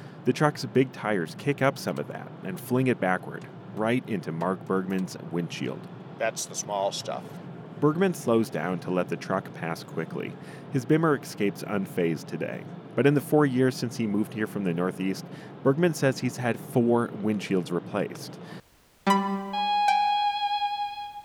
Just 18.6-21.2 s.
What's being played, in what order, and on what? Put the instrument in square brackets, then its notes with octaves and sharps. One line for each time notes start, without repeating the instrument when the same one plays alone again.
[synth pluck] G3 B5
[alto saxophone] G#5
[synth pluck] G5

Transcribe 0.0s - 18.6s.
The truck's big tires kick up some of that and fling it backward, right into Mark Bergman's windshield. That's the small stuff. Bergman slows down to let the truck pass quickly. His Bimmer escapes unfazed today. But in the four years since he moved here from the Northeast, Bergman says he's had four windshields replaced.